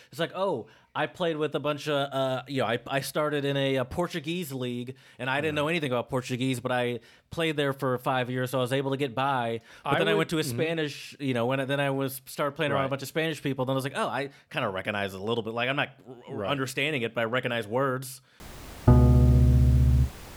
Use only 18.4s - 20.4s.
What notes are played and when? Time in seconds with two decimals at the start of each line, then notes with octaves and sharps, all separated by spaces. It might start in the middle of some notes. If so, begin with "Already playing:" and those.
18.88 C#2 B2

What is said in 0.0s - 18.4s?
It's like, oh, I played with a bunch of, uh, you know, I, I started in a, uh Portuguese league, and I didn't know anything about Portuguese, but I played there for five years, so I was able to get by. But I then I went to a Spanish, you know, when I, then I was started playing around Right. a bunch of Spanish people. Then I was like, oh, I kind of recognize it a little bit. Like I'm not r- Right. understanding it, but I recognize words.